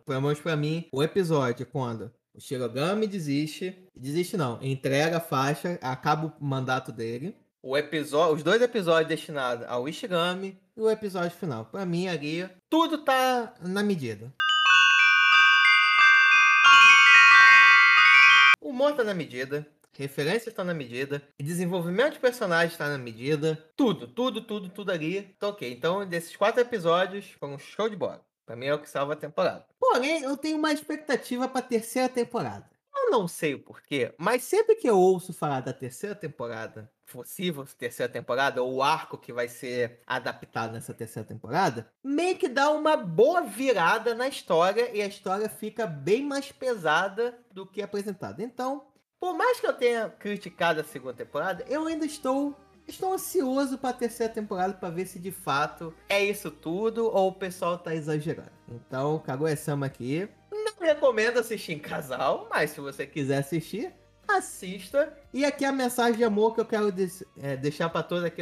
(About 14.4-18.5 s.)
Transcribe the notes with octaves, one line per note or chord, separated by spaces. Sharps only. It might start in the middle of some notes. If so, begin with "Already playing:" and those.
Already playing: D#6 G6
F#7
C#6 F#6 E7 F7
F7
E7
D7
D#6 G6
C7
D6 G6
D#7
C#6 F6 F7
F#7
D#7
C#7
B6
A#6
D6 G6 B6
C7
A#6
D#6 F#6 C7
C#7
D7
D#7
G7